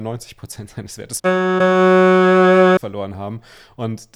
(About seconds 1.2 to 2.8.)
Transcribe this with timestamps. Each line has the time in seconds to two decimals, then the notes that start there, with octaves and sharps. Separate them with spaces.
1.25 F#3
1.60 F#3